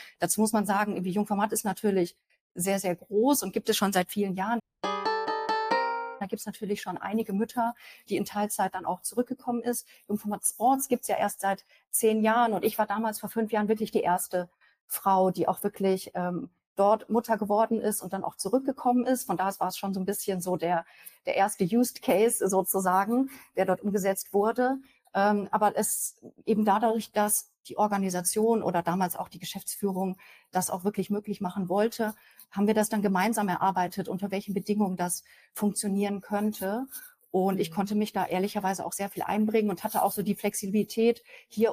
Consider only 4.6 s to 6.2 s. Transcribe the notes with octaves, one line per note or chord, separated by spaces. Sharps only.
G3 G#4
A4
D#4 A4
A4
C4 A#4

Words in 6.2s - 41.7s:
Da gibt es natürlich schon einige Mütter, die in Teilzeit dann auch zurückgekommen ist. Jungformat Sports gibt es ja erst seit zehn Jahren und ich war damals vor fünf Jahren wirklich die erste Frau, die auch wirklich ähm, dort Mutter geworden ist und dann auch zurückgekommen ist. Von daher war es schon so ein bisschen so der, der erste Used Case sozusagen, der dort umgesetzt wurde. Ähm, aber es eben dadurch, dass die Organisation oder damals auch die Geschäftsführung das auch wirklich möglich machen wollte, haben wir das dann gemeinsam erarbeitet, unter welchen Bedingungen das funktionieren könnte. Und ich mhm. konnte mich da ehrlicherweise auch sehr viel einbringen und hatte auch so die Flexibilität, hier